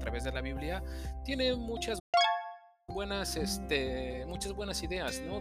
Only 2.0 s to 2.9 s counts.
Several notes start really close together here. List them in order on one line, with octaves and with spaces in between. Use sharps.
F5 C#6 G#6 A5